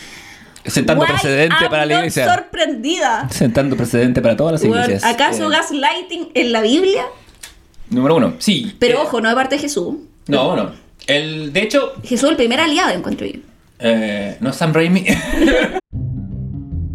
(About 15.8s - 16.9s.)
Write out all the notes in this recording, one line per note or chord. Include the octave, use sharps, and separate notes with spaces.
D#1 G#2 C3
G2
C2 G2
C#3
F1 E2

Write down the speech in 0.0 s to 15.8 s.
sentando Why precedente I'm para la iglesia. sorprendida Sentando precedente para todas las Weón, iglesias. ¿acaso Eh, gaslighting en la Biblia? Número uno. Sí. pero eh, ojo no de parte de Jesús No, no. El, de hecho, Jesús es el primer aliado encuentro yo eh, no Sam Raimi.